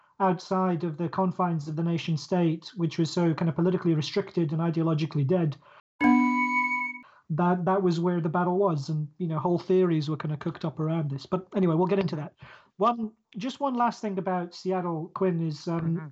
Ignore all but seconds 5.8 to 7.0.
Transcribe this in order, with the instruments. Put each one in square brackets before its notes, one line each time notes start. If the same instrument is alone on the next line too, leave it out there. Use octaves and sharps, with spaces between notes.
[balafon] B3 D4 [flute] B5 [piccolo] C#7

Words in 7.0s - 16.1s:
That that was where the battle was, and you know, whole theories were kind of cooked up around this. But anyway, we'll get into that. One, just one last thing about Seattle, Quinn, is um, mm-hmm.